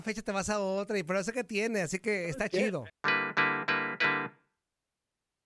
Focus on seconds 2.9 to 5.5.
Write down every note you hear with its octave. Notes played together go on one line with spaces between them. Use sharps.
D3 G3 A#3 E4 B4
D3 G3 A#3 E4 B4
D3 G3 A#3 E4 B4
D3 G3 A#3 E4 B4